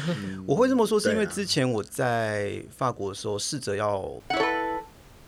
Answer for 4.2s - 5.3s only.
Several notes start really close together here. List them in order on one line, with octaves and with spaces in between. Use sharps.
F#5 E4 C#5 A4 B4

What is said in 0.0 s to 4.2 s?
我会这么说，是因为之前我在法国的时候试着要